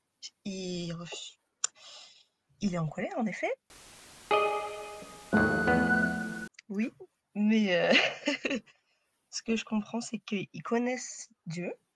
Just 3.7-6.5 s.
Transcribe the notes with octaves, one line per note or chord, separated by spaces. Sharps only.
G#4 D5 D#5
G#1 D#2 F3 A3 F#6
E2 B3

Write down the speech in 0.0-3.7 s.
il, il est en colère, en effet,